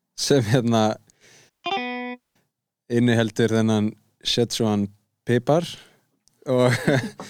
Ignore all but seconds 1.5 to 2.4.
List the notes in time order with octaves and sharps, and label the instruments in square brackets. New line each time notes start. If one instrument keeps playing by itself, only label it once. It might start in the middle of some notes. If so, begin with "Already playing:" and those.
[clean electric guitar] F4
G4
B3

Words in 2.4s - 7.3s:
inniheldur þennan Szechuan pipar. Og